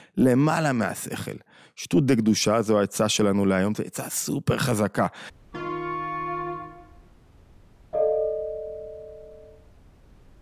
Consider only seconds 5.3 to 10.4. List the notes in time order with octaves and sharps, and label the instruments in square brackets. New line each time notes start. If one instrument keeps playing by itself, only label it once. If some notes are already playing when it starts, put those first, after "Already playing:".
[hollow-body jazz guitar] D#3 [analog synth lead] F4 [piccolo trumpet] C#6
[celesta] A4 D5 D#5 F5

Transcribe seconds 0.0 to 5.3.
למעלה מהשכל. שטות דקדושה זו העצה שלנו להיום, זו עצה סופר חזקה.